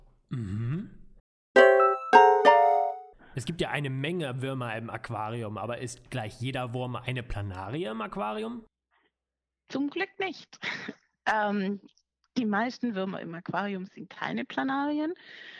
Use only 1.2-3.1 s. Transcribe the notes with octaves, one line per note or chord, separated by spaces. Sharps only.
G4 C5 C#5 E5
E6
G#4 A4 C5 F#5 A#5
D5 F5 A#5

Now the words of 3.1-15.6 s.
Es gibt ja eine Menge Würmer im Aquarium, aber ist gleich jeder Wurm eine Planarie im Aquarium? Zum Glück nicht. ähm, die meisten Würmer im Aquarium sind keine Planarien.